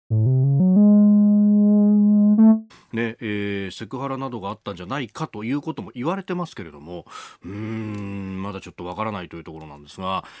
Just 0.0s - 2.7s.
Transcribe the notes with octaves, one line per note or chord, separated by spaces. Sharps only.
A2
C3
C#3
F#3
G#3
A3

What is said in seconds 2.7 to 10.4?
ね、えー、セクハラなどがあったんじゃないかということも言われてますけれどもうんまだちょっとわからないというところなんですが